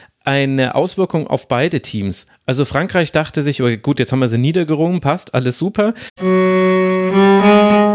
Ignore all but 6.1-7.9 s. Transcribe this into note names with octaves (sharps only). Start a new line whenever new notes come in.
F#3
G3
G#3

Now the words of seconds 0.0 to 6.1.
eine Auswirkung auf beide Teams. Also Frankreich dachte sich, okay, gut, jetzt haben wir sie niedergerungen, passt, alles super.